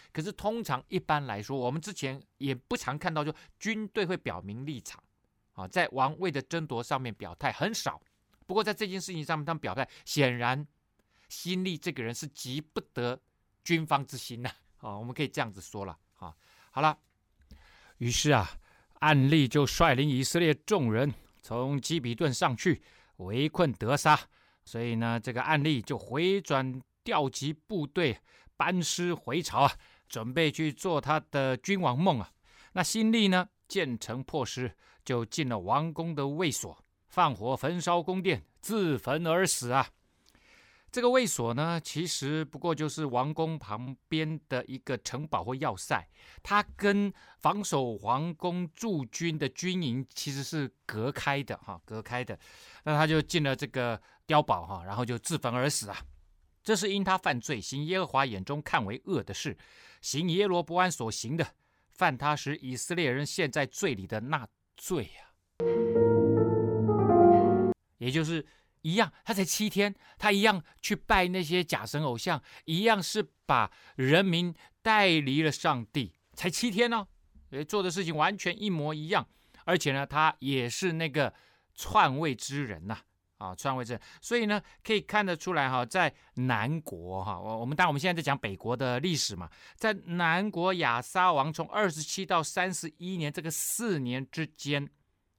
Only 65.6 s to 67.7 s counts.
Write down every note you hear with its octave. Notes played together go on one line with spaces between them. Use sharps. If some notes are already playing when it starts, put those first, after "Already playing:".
Already playing: F3 A#4
A3
A2 A#4
A1
F3 A4
A3
A2
G#4
A1 G4
F4
G3 F4
A#3 F#4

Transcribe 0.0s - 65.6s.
可是通常一般来说，我们之前也不常看到，就军队会表明立场。啊，在王位的争夺上面表态很少，不过在这件事情上面，他们表态显然，新历这个人是急不得军方之心呐。啊，我们可以这样子说了。啊，好了，于是啊，暗利就率领以色列众人从基比顿上去围困得撒，所以呢，这个暗利就回转调集部队班师回朝啊，准备去做他的君王梦啊。那新历呢？建城破失，就进了王宫的卫所，放火焚烧宫殿，自焚而死啊！这个卫所呢，其实不过就是王宫旁边的一个城堡或要塞，它跟防守皇宫驻军的军营其实是隔开的哈，隔开的。那他就进了这个碉堡哈，然后就自焚而死啊！这是因他犯罪，行耶和华眼中看为恶的事，行耶罗波安所行的。犯他使以色列人陷在罪里的那罪呀、啊，